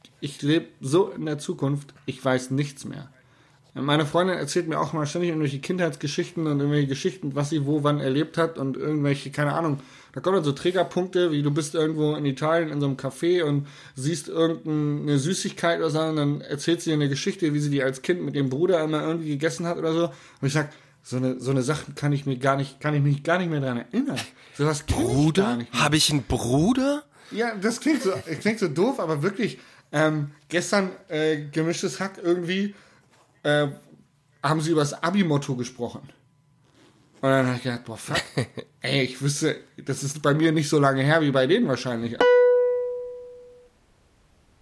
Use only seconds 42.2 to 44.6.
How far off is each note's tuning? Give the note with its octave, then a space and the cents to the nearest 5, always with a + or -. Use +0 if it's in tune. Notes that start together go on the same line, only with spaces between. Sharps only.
B4 -5